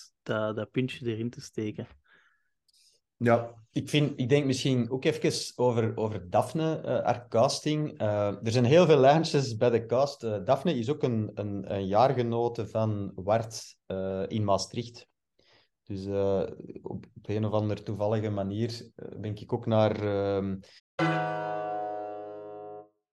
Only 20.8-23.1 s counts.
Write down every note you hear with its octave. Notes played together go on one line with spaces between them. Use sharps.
G#2 D#3 B4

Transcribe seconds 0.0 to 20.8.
dat, dat puntje erin te steken. Ja, Ik, vind, ik denk misschien ook even over, over Daphne, eh haar casting. Eh, er zijn heel veel lijntjes bij de cast. Eh, Daphne is ook een, een, een jaargenote van Wart in Maastricht. Dus op, op een of andere toevallige manier ben ik ook naar, ehm,